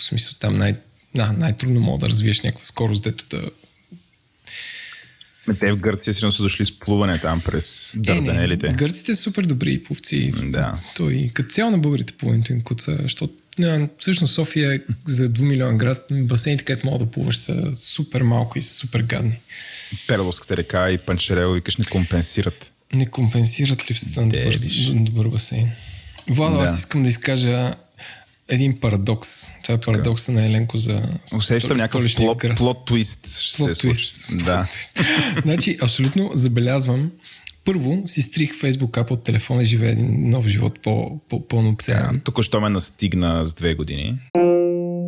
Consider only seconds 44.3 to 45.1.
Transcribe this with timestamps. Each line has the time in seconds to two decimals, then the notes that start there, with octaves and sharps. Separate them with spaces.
44.35 F3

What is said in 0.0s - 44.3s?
Смисъл, там най- да, най-трудно мога да развиеш някаква скорост, дето да... Те в Гърция сигурно са дошли с плуване там през Е, Дърданелите. Гърците са супер добри пловци. Да. Той, като цяло на българите плуването им куца, защото не, всъщност София е за 2 милиона град, басейните, където мога да плуваш, са супер малко и са супер гадни. Перловската река и Панчерел, викаш, не компенсират. Не компенсират липсата на добър, добър басейн. Владо, Да. аз искам да изкажа един парадокс. Това е парадокса на Еленко за Усещам някакъв плот, плот твист. Ще Plot се twist. Да. значи, абсолютно забелязвам. Първо си стрих Фейсбук ап от телефона и живея един нов живот по, по, пълноценен. Тук що ме настигна с две години.